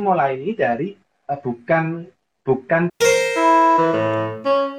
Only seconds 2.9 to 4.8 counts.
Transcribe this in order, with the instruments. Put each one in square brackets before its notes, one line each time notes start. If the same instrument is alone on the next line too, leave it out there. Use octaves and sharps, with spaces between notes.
[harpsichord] A#4 C5
[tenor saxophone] E4
E3
A2
C#4